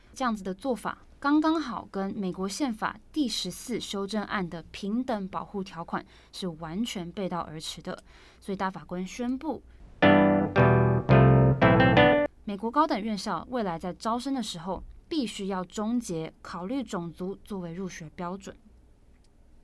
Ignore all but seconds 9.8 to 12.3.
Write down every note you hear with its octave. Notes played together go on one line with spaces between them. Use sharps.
G2 E3 B3 D4
E2 B2 G3
C2 C3 F3 A3
B1 A2 E3 C4 E4
C4
B3 D4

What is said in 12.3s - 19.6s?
美国高等院校未来在招生的时候，必须要终结考虑种族作为入学标准。